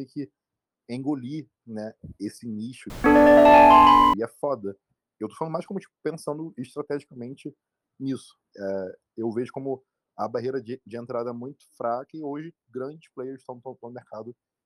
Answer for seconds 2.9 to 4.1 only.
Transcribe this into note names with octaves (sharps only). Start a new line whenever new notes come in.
B3 D4 A4
D5
D5
E5
A5
G#5
C6
B5